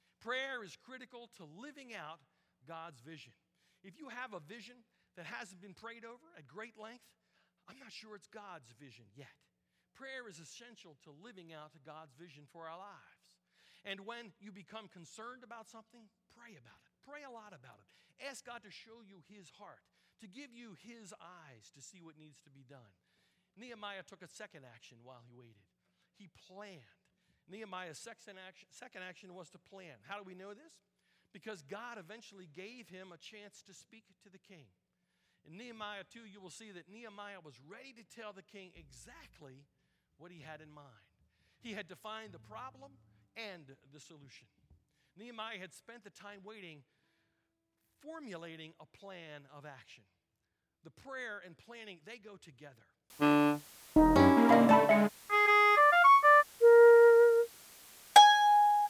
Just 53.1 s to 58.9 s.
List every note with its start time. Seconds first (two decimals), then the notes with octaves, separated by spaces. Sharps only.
53.21 D3
53.96 E1 D#4
54.16 F#2 C#4 D4 E4 G4 C#5
54.37 A#3
54.49 A#2 D3 D#5 F5 B5
54.69 A3 A4 D5 A5 B5
54.89 G#3 E5 C#7
55.31 G#4
55.47 G#4
55.77 D5
55.92 F5
56.04 C#6
56.24 D5
56.61 A#4
58.16 G#5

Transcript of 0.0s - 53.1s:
Prayer is critical to living out God's vision. If you have a vision that hasn't been prayed over at great length, I'm not sure it's God's vision yet. Prayer is essential to living out God's vision for our lives. And when you become concerned about something, pray about it. Pray a lot about it. Ask God to show you His heart, to give you His eyes to see what needs to be done. Nehemiah took a second action while he waited. He planned. Nehemiah's second action, second action was to plan. How do we know this? Because God eventually gave him a chance to speak to the king. In Nehemiah 2, you will see that Nehemiah was ready to tell the king exactly what he had in mind. He had defined the problem and the solution. Nehemiah had spent the time waiting, formulating a plan of action. The prayer and planning, they go together.